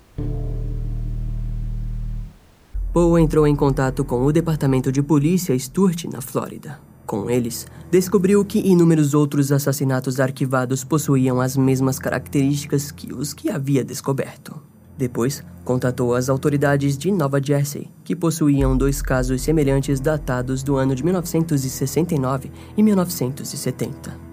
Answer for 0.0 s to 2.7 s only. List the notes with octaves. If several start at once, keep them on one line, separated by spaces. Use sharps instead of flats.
D#1 D3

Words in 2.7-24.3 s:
Paul entrou em contato com o Departamento de Polícia Sturt, na Flórida. Com eles, descobriu que inúmeros outros assassinatos arquivados possuíam as mesmas características que os que havia descoberto. Depois, contatou as autoridades de Nova Jersey, que possuíam dois casos semelhantes datados do ano de 1969 e 1970.